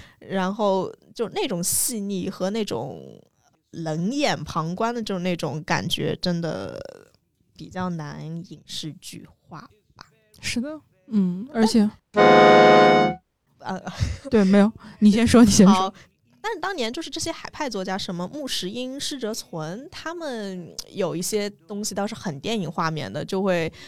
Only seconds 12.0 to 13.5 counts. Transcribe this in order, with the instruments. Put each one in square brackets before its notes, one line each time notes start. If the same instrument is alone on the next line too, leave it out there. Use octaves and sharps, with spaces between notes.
[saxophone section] D#2 F3 G#3 B3 F#5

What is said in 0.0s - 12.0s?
然后就那种细腻和那种冷眼旁观的就是那种感觉，真的比较难影视剧化吧？是的，嗯，而且。